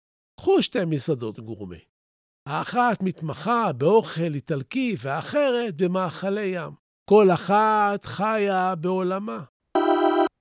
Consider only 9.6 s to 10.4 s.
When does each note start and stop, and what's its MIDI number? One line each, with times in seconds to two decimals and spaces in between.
9.75 10.27 63
9.75 10.27 65
9.75 10.27 67
9.75 10.27 76
9.75 10.27 79
9.75 10.27 83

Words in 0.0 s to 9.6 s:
קחו שתי מסעדות גורמה. האחת מתמחה באוכל איטלקי והאחרת במאכלי ים. כל אחת חיה בעולמה.